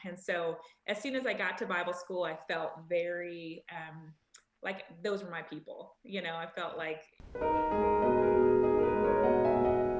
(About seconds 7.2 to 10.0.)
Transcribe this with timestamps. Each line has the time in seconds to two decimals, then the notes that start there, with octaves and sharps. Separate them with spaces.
7.35 B4
7.41 D#4 A#4
7.71 G#3 G#4
7.82 A#4
8.02 B2 B4 D#5
8.18 G#4
8.22 A#4
8.33 B2
8.43 G#4
8.63 D#4 G#4
8.79 A#4
8.83 G#4 B4
8.93 G#3
9.04 A#4 C#5
9.23 B2 D#5 F#5
9.44 E5 G#5
9.55 B2
9.65 D#5 F#5